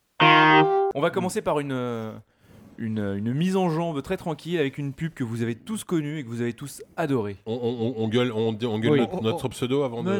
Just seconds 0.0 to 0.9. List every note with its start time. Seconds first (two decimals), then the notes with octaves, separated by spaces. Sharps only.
0.20 D#3 F4
0.52 G4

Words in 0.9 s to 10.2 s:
on va commencer par une, euh, une, une mise en jambe très tranquille avec une pub que vous avez tous connue et que vous avez tous adorée. On, on, on, on gueule, on, on gueule Oui. notre, notre pseudo avant Mais de.